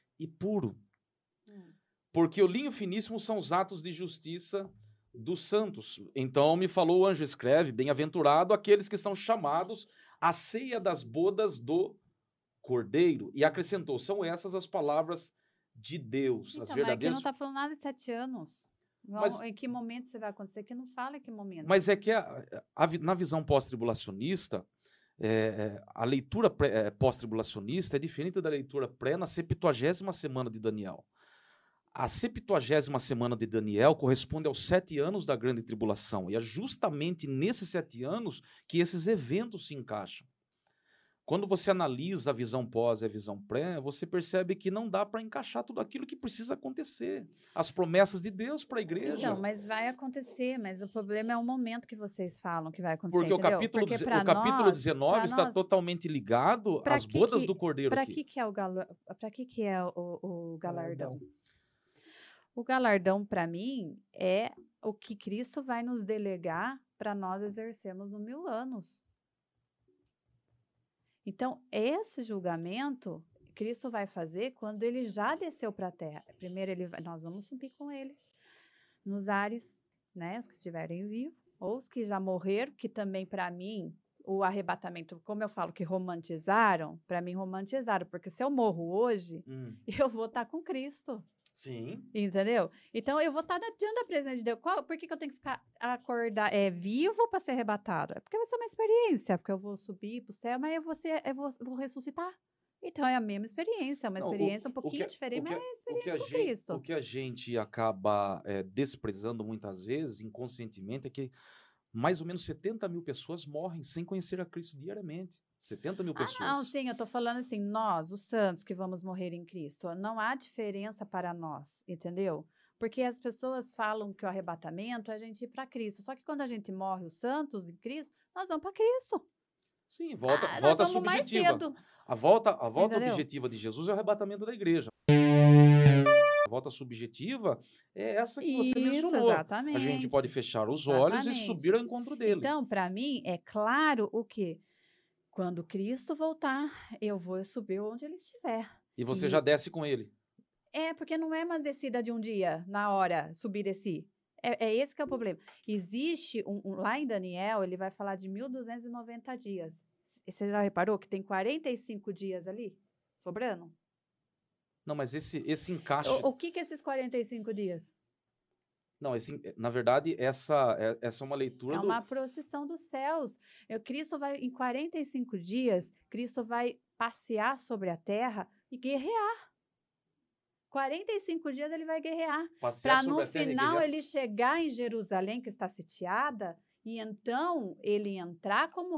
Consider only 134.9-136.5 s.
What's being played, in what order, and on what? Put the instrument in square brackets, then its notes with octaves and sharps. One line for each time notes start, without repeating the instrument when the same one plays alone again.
[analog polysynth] D3
C#3
D5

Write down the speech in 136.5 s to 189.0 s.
A volta subjetiva é essa que você Isso, mencionou. exatamente. A gente pode fechar os olhos e subir ao encontro dele. Então, para mim, é claro o quê? Quando Cristo voltar, eu vou subir onde ele estiver. e você e- já desce com ele. É, porque não é uma descida de um dia, na hora, subir e descer. É, é esse que é o problema. Existe, um, um- lá em Daniel, ele vai falar de 1.290 dias. Você já reparou que tem 45 dias ali, sobrando? Não, mas esse, esse encaixe. O, o que que esses 45 dias? Não, esse, na verdade, essa é, essa é uma leitura É do. uma procissão dos céus. Eu, Cristo vai, em 45 dias, Cristo vai passear sobre a terra e guerrear. 45 dias ele vai guerrear. Para no final ele chegar em Jerusalém, que está sitiada, e então ele entrar como